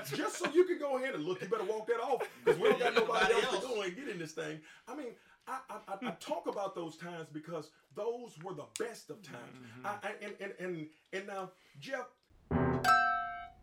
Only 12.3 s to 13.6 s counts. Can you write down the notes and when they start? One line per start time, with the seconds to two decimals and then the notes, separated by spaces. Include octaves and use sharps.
12.51 E1 E2 C3
12.84 F5 F#5 E6 G6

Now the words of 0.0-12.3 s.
Just so you can go ahead and look, you better walk that off because we don't got nobody else, else. to go and get in this thing. I mean, I, I, I, talk about those times because those were the best of times. Mm-hmm. I, I, and, and, and, and now, Jeff,